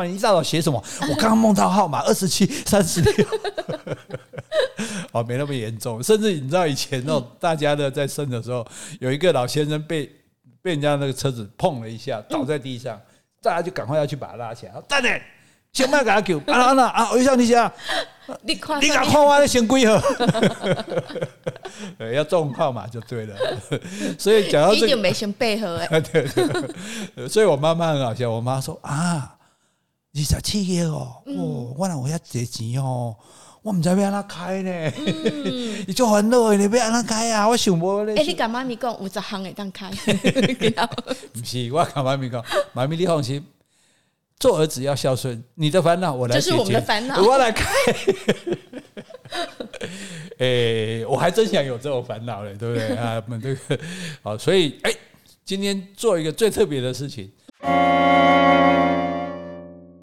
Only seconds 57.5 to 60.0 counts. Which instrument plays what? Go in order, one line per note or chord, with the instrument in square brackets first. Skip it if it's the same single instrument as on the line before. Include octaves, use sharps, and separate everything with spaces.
[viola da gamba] F2 D5 [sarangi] C#4 [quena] F5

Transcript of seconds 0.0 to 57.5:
你一大早写什么？我刚刚梦到号码二十七三十六。哦，没那么严重。甚至你知道以前那种大家的在生的时候，有一个老先生被被人家那个车子碰了一下，倒在地上，大家就赶快要去把他拉起来。站着。先卖给他救， 啊啊啊！我想你想，你看，你敢看我的先归合，要中号码就对了。所以讲到这个，就没先配合哎。对对，所以我妈妈很好笑。我妈说啊，二十七个哦，哦，我那我要借钱哦，我唔知要安怎开呢。你就很乐，你要安怎开啊？我想无咧。哎，你甲妈咪讲，有十项会当开。不是，我甲妈咪讲，妈咪你放心。做儿子要孝顺，你的烦恼我来解决。这是我们的烦恼，我来开。哎，我还真想有这种烦恼嘞，对不对 啊？我们这个好，所以哎，今天做一个最特别的事情，